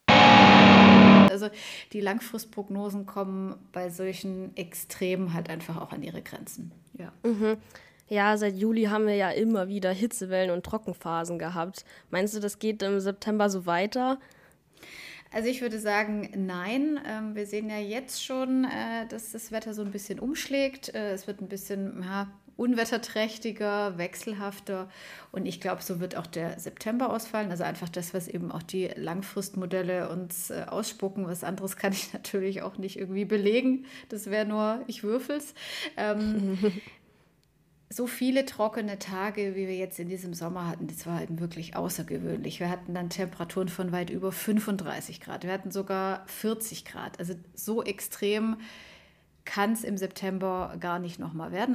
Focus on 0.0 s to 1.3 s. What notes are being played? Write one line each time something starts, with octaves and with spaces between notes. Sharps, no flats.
G3 A#3 D4 C5 F#5 G#5